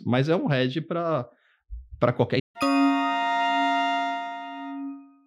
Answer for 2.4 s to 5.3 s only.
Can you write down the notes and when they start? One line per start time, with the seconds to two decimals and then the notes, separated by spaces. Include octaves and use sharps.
2.61 C#4 F5 A#5 D#6 D#7